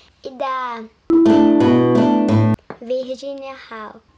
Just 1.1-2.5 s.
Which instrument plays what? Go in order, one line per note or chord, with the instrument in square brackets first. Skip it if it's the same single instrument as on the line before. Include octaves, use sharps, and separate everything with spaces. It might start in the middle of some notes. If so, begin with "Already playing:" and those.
Already playing: [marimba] E4
[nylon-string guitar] A3 D4
B2
A3 D4
A2